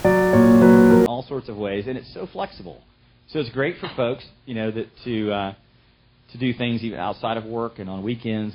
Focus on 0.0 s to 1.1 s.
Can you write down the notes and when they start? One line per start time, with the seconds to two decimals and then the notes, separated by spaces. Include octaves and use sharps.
0.05 F#3 D5
0.33 A#2 C#5
0.61 F#3 B4
0.90 F3 A#4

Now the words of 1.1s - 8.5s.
all sorts of ways. And it's so flexible. So it's great for folks, you know, that to uh, to do things even outside of work and on weekends